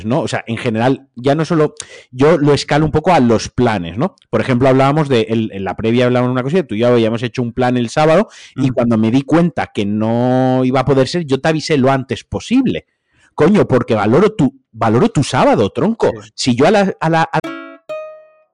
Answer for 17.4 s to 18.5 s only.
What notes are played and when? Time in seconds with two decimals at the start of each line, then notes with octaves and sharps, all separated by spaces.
17.44 C#4 E4
17.89 D#5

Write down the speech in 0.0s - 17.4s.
¿no? O sea, en general ya no solo yo lo escalo un poco a los planes, ¿no? Por ejemplo, hablábamos de en la previa hablábamos de una cosa, tú y yo habíamos hecho un plan el sábado y mm. cuando me di cuenta que no iba a poder ser, yo te avisé lo antes posible. Coño, porque valoro tu valoro tu sábado, tronco. Si yo a, a, a